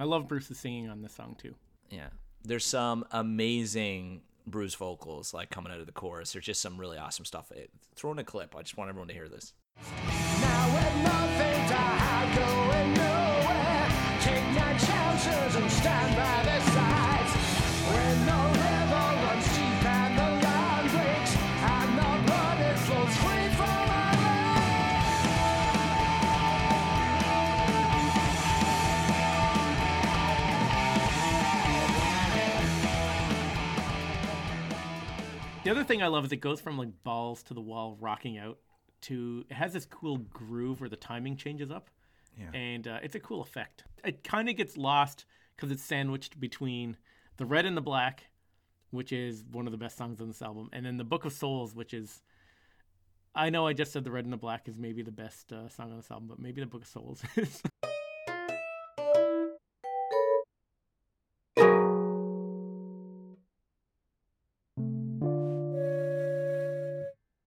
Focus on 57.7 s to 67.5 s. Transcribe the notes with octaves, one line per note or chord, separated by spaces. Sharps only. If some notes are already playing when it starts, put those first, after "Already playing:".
D#5
F4
E5
D4
E4
B4 G5
A4 A#4 C#5 B5
F#3 G#4 A#4 B4
C3 A3
D3 F4 D5
C#5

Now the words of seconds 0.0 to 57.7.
I love Bruce's singing on this song too. Yeah. There's some amazing Bruce vocals like coming out of the chorus. There's just some really awesome stuff. It, throw in a clip. I just want everyone to hear this. Now with nothing to hide, going nowhere. Take your chances and stand by their sides. When the thing I love is it goes from like balls to the wall, rocking out, to it has this cool groove where the timing changes up, Yeah. and uh, it's a cool effect. It kind of gets lost because it's sandwiched between the red and the black, which is one of the best songs on this album, and then the Book of Souls, which is. I know I just said the red and the black is maybe the best uh, song on this album, but maybe the Book of Souls is.